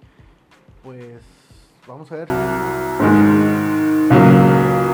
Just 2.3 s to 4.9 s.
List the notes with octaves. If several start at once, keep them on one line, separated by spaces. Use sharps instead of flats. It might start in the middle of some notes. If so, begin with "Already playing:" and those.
Already playing: C2 C3 F#3
G#2 D#3 G#3
C#2 C#3 F#3 A#3